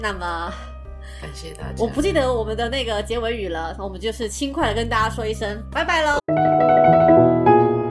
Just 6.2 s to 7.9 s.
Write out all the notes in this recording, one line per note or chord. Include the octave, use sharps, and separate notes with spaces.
D#3 E5
F#5
E5
F#5
B3 E5
F#5
E5
F#5
E2
E5
F#5
E4 E5
B2
A#2 G#4 G#5